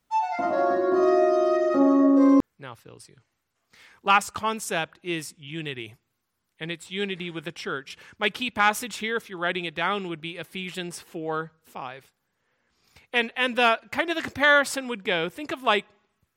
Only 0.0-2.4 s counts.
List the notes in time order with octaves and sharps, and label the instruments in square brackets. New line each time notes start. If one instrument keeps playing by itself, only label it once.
[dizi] A5
F#5
F5
[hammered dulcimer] F4 [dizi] D#5
[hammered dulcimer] F#4 [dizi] C#5
[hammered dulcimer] F#4
[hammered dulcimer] F4 [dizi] D#5
[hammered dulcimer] C#4
[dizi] C5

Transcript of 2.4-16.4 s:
now fills you. Last concept is unity, and it's unity with the church. My key passage here, if you're writing it down, would be Ephesians 4 5. And, and the kind of the comparison would go think of like